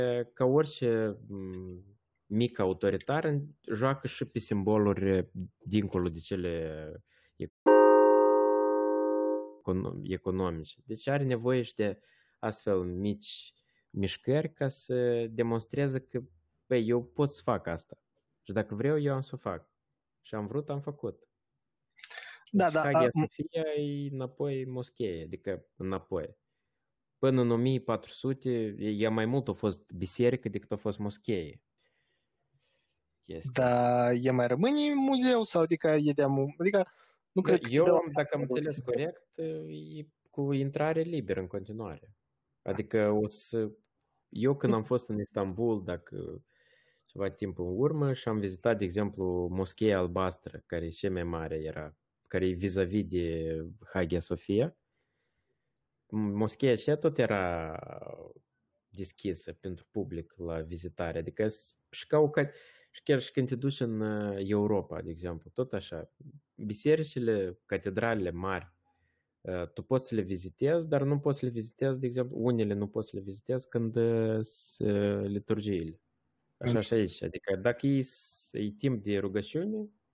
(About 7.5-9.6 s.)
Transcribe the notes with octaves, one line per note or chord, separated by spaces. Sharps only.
D#4 F#4 G#4 C5 A#5